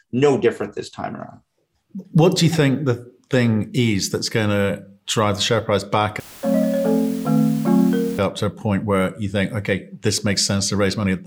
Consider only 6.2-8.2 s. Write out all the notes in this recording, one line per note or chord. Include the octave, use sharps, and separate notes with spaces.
F#3 A3 C4 C#5
D#5
C#5
C#5
F3 A3 C4 A4
D#3 A3 C4
F#3 A3 C4 F4
A#4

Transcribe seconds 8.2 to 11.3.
up to a point where you think, okay, this makes sense to raise money at,